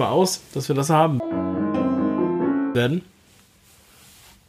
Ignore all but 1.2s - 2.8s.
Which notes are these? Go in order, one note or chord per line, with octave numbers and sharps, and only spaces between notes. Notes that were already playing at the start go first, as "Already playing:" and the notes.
Already playing: E4
F#2
D#3 G#3
F#2 C4
D#3 G#3
F3
A3 C#4 F#4